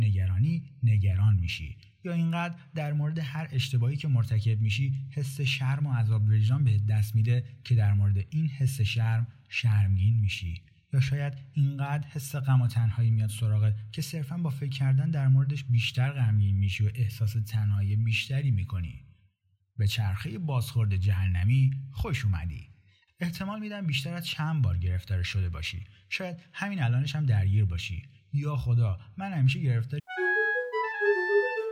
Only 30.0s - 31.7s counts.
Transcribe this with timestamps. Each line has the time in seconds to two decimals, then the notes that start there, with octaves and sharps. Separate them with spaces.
30.09 F#5
30.17 F#4 G#5
30.35 A4
30.55 B4
30.72 A4 B5
30.83 A5
30.93 G#5
31.01 G#4
31.05 A5
31.14 F#4
31.28 G#4
31.42 B4
31.56 A4